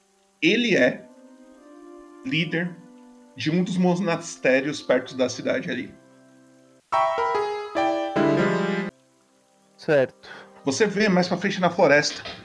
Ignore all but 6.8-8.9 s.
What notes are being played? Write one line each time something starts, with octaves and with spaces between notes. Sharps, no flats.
E5 G5 A#5 B5 C#6 E6
A#4 B5
G#4
E4 D5 G5
D3 G3 G#3 E4
F3 G3 G#3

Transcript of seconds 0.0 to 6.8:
Ele é líder de um dos monastérios perto da cidade ali.